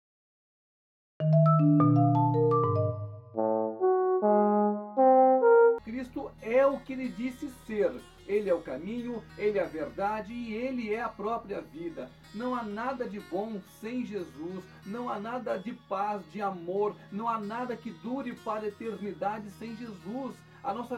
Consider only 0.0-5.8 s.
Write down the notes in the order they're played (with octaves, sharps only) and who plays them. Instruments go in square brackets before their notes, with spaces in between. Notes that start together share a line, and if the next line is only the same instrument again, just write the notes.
[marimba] D#3
E5
E6
D4
B2
F5
A5
A#4
D6
G#2
D#5
[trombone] A2
F#4
G#3
C4
A#4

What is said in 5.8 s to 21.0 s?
Cristo é o que ele disse ser. Ele é o caminho, ele é a verdade e ele é a própria vida. Não há nada de bom sem Jesus, não há nada de paz, de amor, não há nada que dure para a eternidade sem Jesus. A nossa